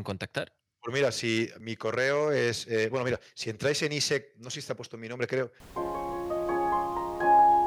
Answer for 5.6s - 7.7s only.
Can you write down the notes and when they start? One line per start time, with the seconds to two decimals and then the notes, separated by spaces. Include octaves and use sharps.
5.76 F3 G#3 C#4 C5
5.94 C#5
6.12 C#5
6.30 D#5
6.48 F3 G#3 C#4 C#5
6.72 C6
6.96 A#5
7.20 F3 G#3 C#4 G#5
7.39 G#5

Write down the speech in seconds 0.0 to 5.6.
contactar? Pues mira, si mi correo es, eh, bueno, mira, si entráis en ISEC, no sé si está puesto mi nombre, creo,